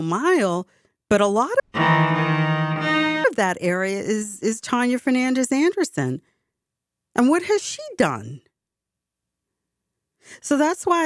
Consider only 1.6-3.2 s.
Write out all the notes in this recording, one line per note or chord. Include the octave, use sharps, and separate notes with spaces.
D#3 E3
D#3
D#4